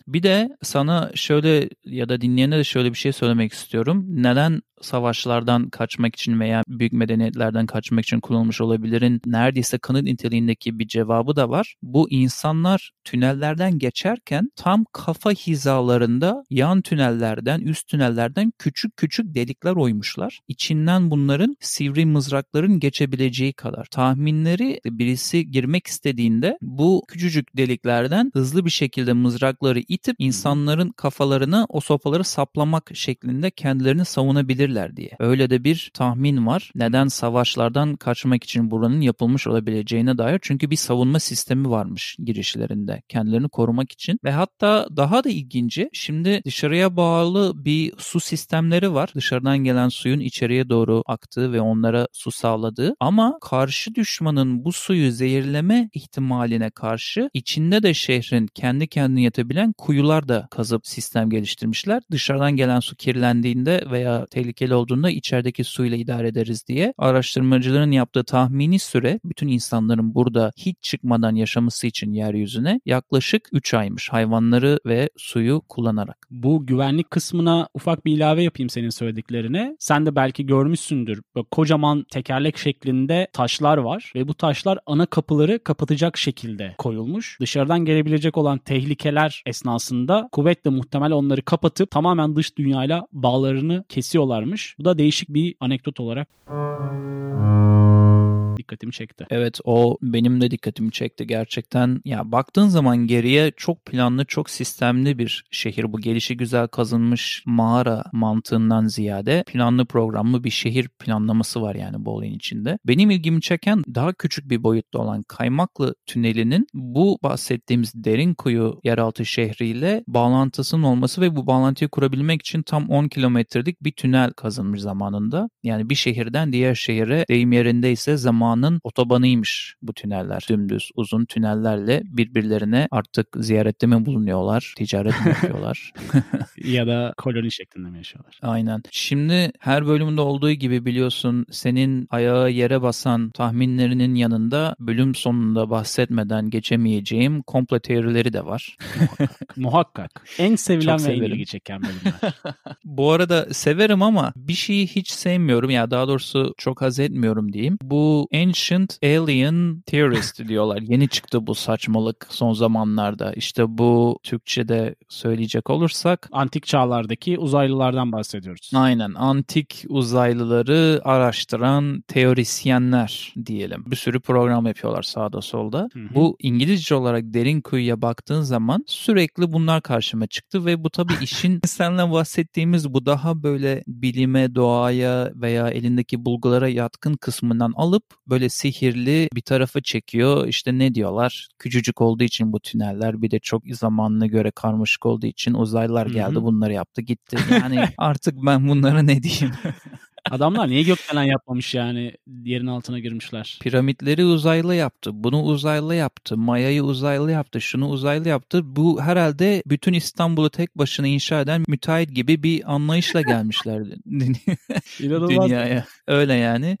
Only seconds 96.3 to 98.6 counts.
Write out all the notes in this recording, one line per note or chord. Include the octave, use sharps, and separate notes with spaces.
D3
C#3
G#2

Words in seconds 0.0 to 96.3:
Bir de sana şöyle ya da dinleyene de şöyle bir şey söylemek istiyorum. Neden savaşlardan kaçmak için veya büyük medeniyetlerden kaçmak için kullanılmış olabilirin neredeyse kanıt niteliğindeki bir cevabı da var. Bu insanlar tünellerden geçerken tam kafa hizalarında yan tünellerden, üst tünellerden küçük küçük delikler oymuşlar. İçinden bunların sivri mızrakların geçebileceği kadar. Tahminleri birisi girmek istediğinde bu küçücük deliklerden hızlı bir şekilde mızrakları itip insanların kafalarına o sopaları saplamak şeklinde kendilerini savunabilirler diye. Öyle de bir tahmin var. Neden savaşlardan kaçmak için buranın yapılmış olabileceğine dair. Çünkü bir savunma sistemi varmış girişlerinde kendilerini korumak için. Ve hatta daha da ilginci şimdi dışarıya bağlı bir su sistemleri var. Dışarıdan gelen suyun içeriye doğru aktığı ve onlara su sağladığı. Ama karşı düşmanın bu suyu zehirleme ihtimaline karşı içinde de şehrin kendi kendine yatabilen kuyular da kazıp sistem geliştirmişler. Dışarıdan gelen su kirlendiğinde veya tehlikeli olduğunda içerideki suyla idare ederiz diye araştırmacıların yaptığı tahmini süre bütün insanların burada hiç çıkmadan yaşaması için yeryüzüne yaklaşık 3 aymış hayvanları ve suyu kullanarak. Bu güvenlik kısmına ufak bir ilave yapayım senin söylediklerine. Sen de belki görmüşsündür. Böyle kocaman tekerlek şeklinde taşlar var ve bu taşlar ana kapıları kapatacak şekilde koyulmuş. Dışarıdan gelebilecek olan tehlikeler esnasında kuvvetle muhtemel onları kapatıp tamamen dış dünyayla bağlarını kesiyorlarmış. Bu da değişik bir anekdot olarak